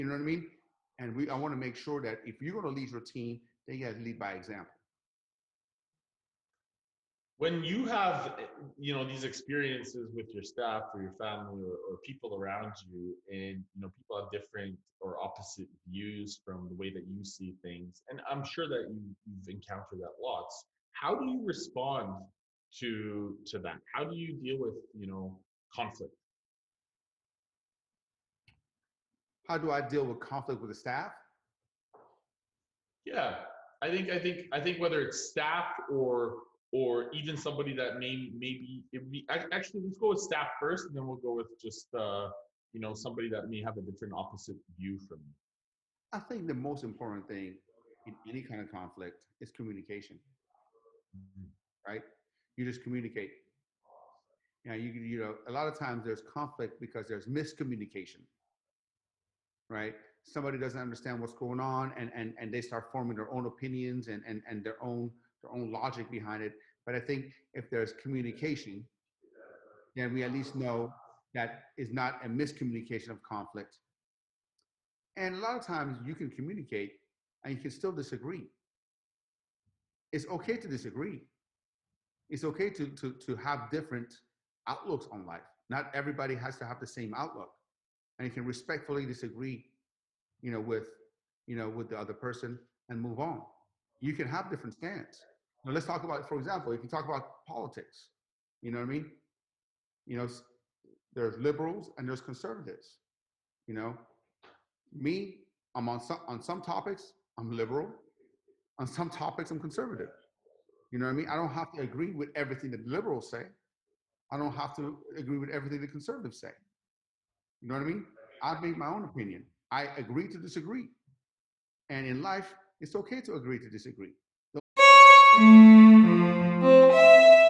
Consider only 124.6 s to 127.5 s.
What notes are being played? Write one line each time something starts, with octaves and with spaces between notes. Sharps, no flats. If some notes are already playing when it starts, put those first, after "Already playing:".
C#5
A3
F3
C4
E5